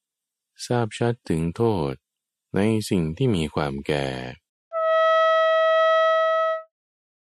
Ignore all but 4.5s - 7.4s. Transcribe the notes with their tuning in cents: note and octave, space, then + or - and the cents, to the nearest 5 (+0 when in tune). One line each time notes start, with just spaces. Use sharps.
E5 -35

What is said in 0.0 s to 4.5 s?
ทราบชัดถึงโทษในสิ่งที่มีความแก่